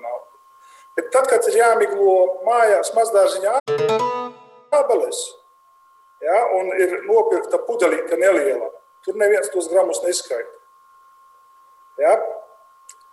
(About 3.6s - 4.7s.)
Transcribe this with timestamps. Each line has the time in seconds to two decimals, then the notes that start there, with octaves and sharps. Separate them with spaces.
3.68 D3
3.78 D#3
3.89 A3
3.99 B3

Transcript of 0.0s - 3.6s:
naudu. Bet tad, kad ir jāmiglo mājās mazdārziņā